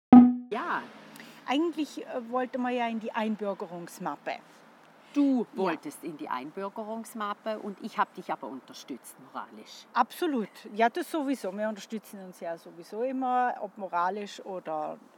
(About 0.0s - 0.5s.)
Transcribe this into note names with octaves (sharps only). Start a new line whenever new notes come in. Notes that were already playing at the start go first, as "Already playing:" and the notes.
B3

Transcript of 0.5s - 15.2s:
Ja, eigentlich äh, wollte man ja in die Einbürgerungsmappe. Du wolltest in die Einbürgerungsmappe und ich habe dich aber unterstützt moralisch. Absolut, ja, das sowieso. Wir unterstützen uns ja sowieso immer, ob moralisch oder